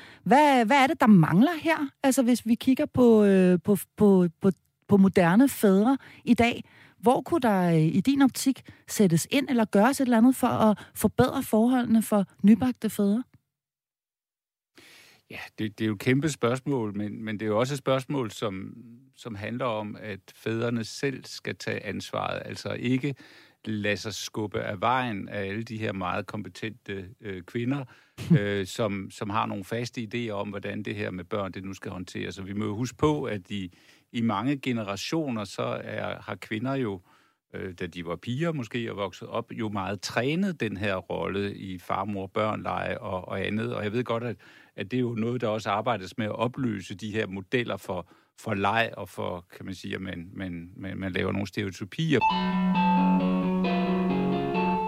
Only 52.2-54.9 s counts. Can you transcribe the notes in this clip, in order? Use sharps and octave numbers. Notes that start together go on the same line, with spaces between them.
A5
F#3 B5
F#3
F#3 A5
C#4
F#3 C#5
F#3
F4 B4
F#3
C#3 G#4
F4
F#3 A4